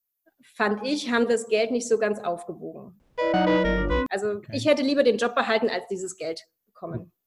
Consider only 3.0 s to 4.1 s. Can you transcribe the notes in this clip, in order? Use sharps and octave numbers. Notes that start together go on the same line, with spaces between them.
E4 B4 D5 D#5
F#3 D#4 F#5
B4
G1 A#4
D4 F4 C#5
B1 C4 B4 C6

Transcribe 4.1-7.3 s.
Also okay. ich hätte lieber den Job behalten, als dieses Geld bekommen.